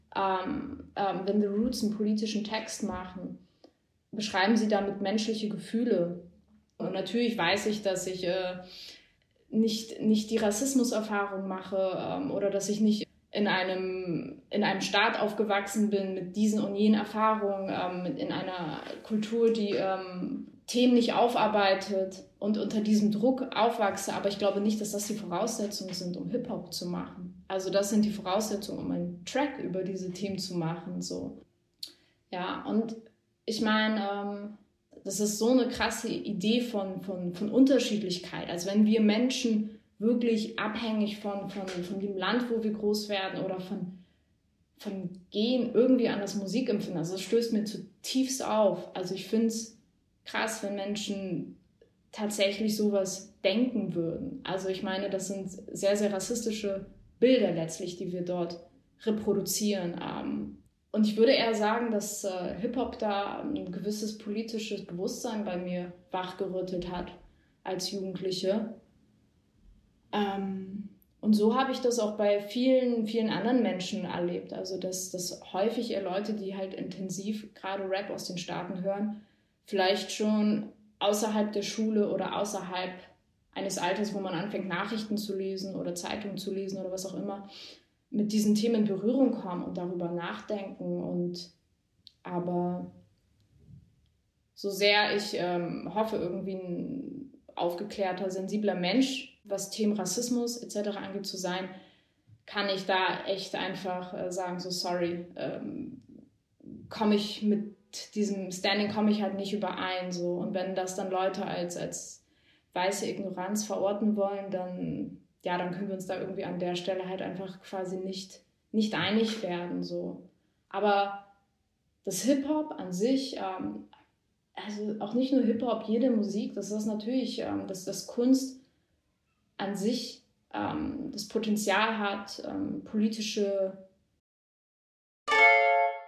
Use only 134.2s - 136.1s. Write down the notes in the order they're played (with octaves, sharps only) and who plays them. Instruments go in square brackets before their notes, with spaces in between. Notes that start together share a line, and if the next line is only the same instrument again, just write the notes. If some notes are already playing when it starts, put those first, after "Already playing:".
[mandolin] D5
A4
C#5
F5